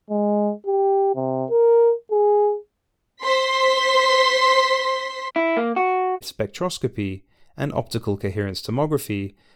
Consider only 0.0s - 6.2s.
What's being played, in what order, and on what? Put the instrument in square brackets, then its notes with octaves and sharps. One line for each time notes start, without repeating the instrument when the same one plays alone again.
[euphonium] G#3
G4
C3
A#4
G#4
[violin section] C5 C6 B6
[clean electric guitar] E4
A#3
F#4